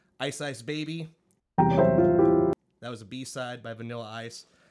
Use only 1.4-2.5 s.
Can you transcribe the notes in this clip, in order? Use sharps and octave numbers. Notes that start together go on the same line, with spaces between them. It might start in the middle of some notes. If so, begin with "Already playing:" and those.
E2 C3 G3 G5 A#5
C#5
C5 E5
F4
E4 G4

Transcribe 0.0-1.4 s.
"Ice Ice Baby,"